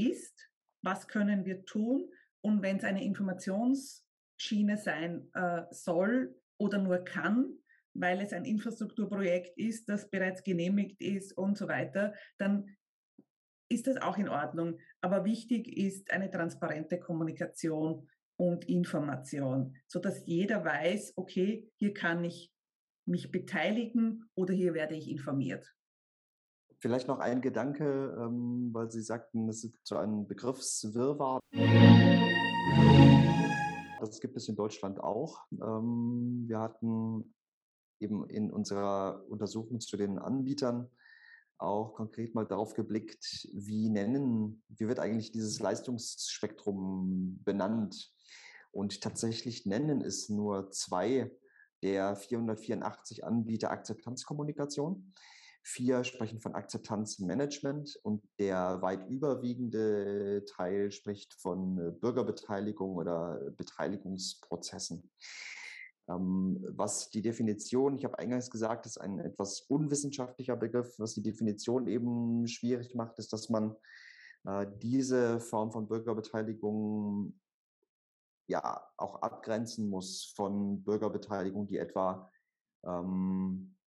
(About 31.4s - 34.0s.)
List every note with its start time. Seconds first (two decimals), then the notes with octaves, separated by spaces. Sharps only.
31.51 A2 F3 A#3 C#4 A#5
32.06 A#5
32.60 F2 C#3 E3 A3 C#4 A#5
33.16 G#5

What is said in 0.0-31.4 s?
ist, was können wir tun und wenn es eine Informationsschiene sein äh, soll oder nur kann, weil es ein Infrastrukturprojekt ist, das bereits genehmigt ist und so weiter, dann ist das auch in Ordnung. Aber wichtig ist eine transparente Kommunikation und Information, so dass jeder weiß, okay, hier kann ich mich beteiligen oder hier werde ich informiert. Vielleicht noch ein Gedanke, ähm, weil Sie sagten, es gibt so einen Begriffswirrwarr,